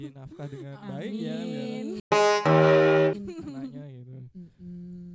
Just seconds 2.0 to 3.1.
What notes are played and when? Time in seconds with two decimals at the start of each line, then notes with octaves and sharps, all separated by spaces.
2.12 G#3
2.45 D#2